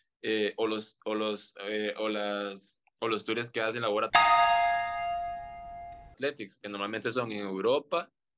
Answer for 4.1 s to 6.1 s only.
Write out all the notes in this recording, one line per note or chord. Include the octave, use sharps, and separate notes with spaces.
F5 G#5 A#5 D#6